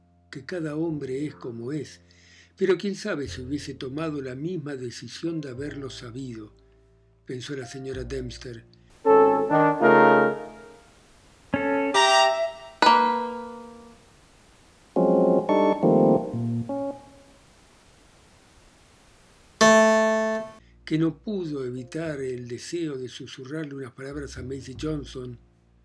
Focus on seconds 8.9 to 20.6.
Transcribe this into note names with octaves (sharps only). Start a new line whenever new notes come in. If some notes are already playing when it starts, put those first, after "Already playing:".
G#1 C#4 A4
D#3 D4
C#3 A3 D#4 F4 A#4
C#4 A4
G4 E5 A#5
A#3 B4
F3 F#3 G#3 C4 C#4
G3 D4 D#4 A4 C#6
D#3 F3 G3 A3 A#3 C4
A#2
C#4
A3